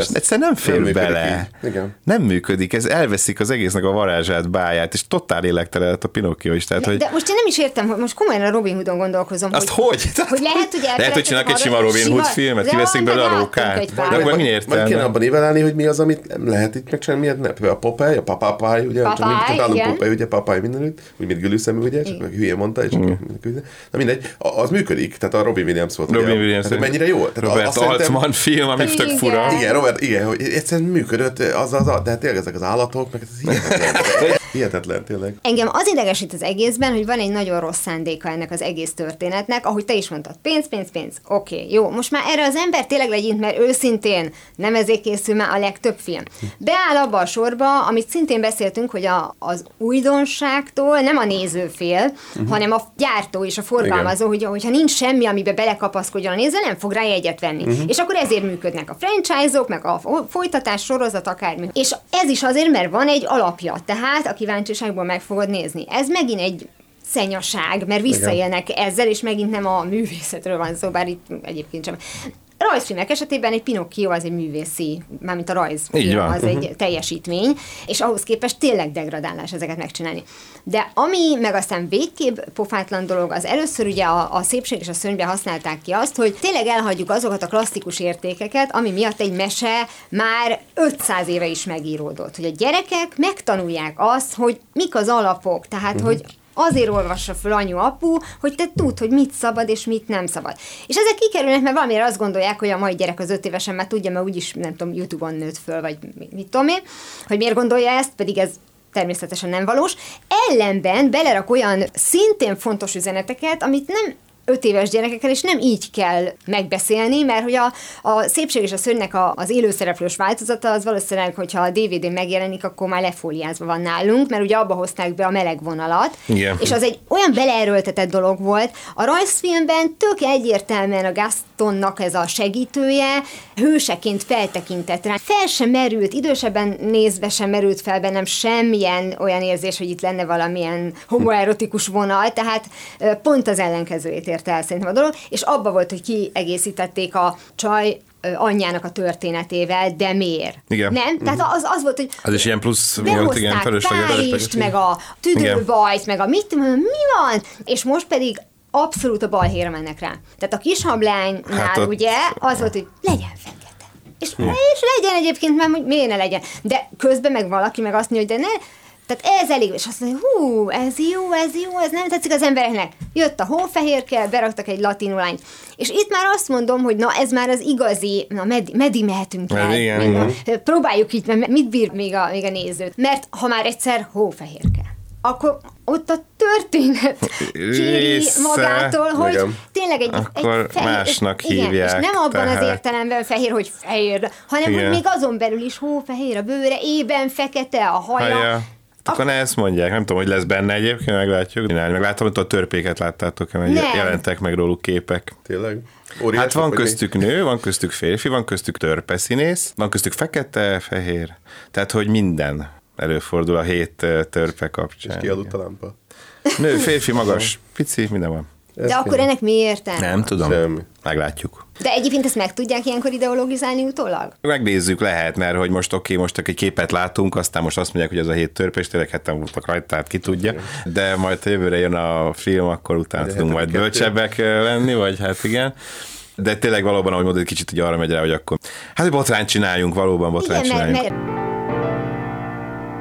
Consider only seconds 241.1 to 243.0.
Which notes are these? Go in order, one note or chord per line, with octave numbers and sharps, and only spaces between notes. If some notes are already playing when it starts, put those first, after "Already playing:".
Already playing: C2 A#2 F3 A#3 D4 G4
A4
G4
A4
C2 A#2 F3 A#3 D4 D5
E5